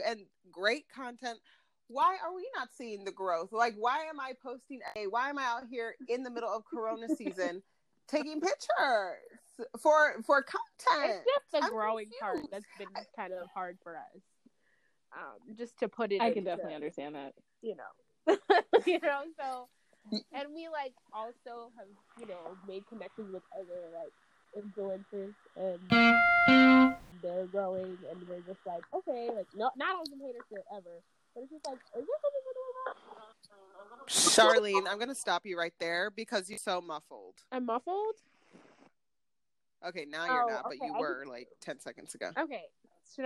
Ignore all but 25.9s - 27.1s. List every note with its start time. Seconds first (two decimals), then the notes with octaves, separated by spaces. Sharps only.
25.92 A#3 F5
26.48 C4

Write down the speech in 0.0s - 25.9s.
and great content why are we not seeing the growth? Like, why am I posting a? Why am I out here in the middle of Corona season taking pictures for for content? It's just the I'm growing part that's been kind of hard for us. Um, just to put it. I can definitely understand that. You know, you know. So, and we like also have you know made connections with other like influencers, and